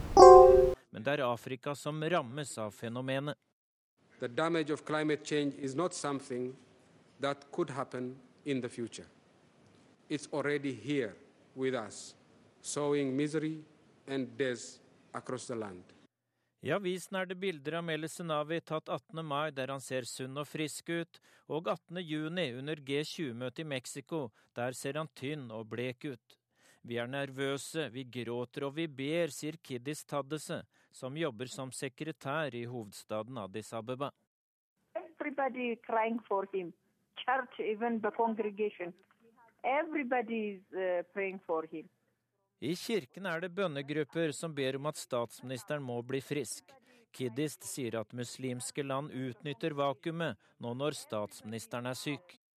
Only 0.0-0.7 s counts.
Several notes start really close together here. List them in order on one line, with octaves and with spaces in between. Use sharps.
G4 F#4 C5